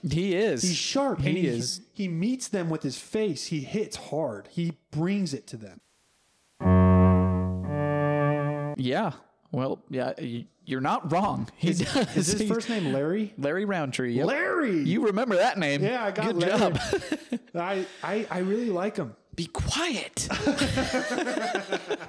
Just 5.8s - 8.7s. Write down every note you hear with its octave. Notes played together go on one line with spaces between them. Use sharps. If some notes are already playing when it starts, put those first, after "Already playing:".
F#2
D3